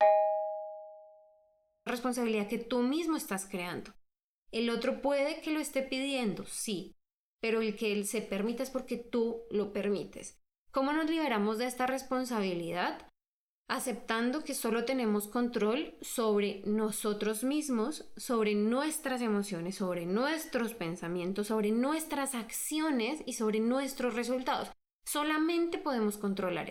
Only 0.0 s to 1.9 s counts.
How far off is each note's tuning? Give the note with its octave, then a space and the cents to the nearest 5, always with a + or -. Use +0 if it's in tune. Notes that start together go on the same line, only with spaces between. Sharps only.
D#5 +10 G#5 -20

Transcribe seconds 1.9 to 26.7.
responsabilidad que tú mismo estás creando. El otro puede que lo esté pidiendo, sí, pero el que él se permita es porque tú lo permites. ¿Cómo nos liberamos de esta responsabilidad? Aceptando que solo tenemos control sobre nosotros mismos, sobre nuestras emociones, sobre nuestros pensamientos, sobre nuestras acciones y sobre nuestros resultados. Solamente podemos controlar